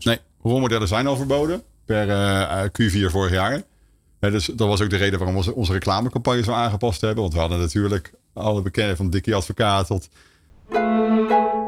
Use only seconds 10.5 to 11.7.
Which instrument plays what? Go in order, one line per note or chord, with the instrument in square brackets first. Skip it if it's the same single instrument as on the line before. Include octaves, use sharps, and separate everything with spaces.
[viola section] A3 [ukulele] F4 G#4 B4 F5
[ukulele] G#4 B4 E5 G#5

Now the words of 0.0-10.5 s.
Nee, rolmodellen zijn al verboden per uh, Q4 vorig jaar. dus dat was ook de reden waarom we onze reclamecampagne zo aangepast hebben. Want we hadden natuurlijk alle bekenden van Dickie Advocaat tot